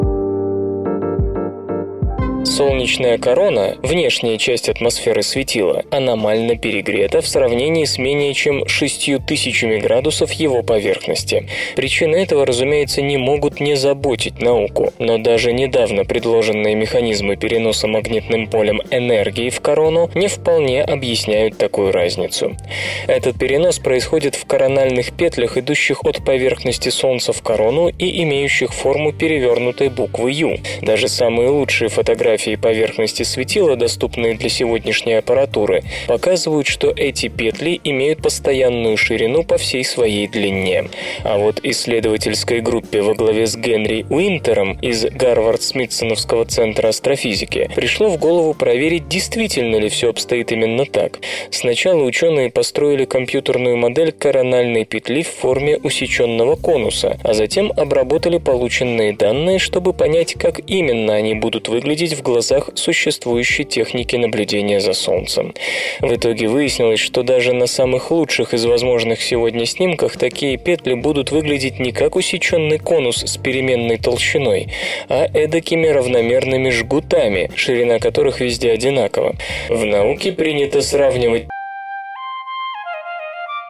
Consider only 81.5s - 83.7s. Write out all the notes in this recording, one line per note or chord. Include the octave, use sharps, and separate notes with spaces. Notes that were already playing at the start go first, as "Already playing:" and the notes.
Already playing: G5
C6
C6
G#5
F5
D#5
F5
D#5
F5
D6